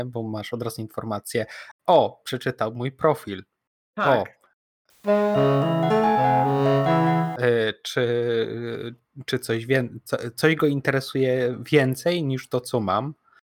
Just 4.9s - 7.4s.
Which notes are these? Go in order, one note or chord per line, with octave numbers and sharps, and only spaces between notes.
G#3 D#5
C#3 E5
E3 E5
F#5
A3
G#5
C3
F#5
C#3
E5
E3 F#5
F#5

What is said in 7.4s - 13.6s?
czy, czy coś, co- coś go interesuje więcej niż to, co mam?